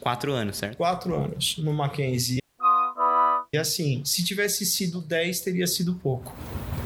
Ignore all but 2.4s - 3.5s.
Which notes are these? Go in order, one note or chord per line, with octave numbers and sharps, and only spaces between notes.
B3 F4 C6 D#6
B3 E4 B4 D5 B5 D#6